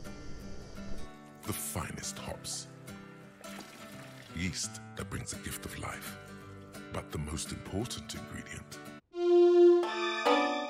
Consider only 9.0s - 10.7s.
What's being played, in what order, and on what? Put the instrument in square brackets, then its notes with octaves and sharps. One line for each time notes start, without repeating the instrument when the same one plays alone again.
[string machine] F4
[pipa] A3 [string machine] D6 D#6 A6
[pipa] B3 C#4 D4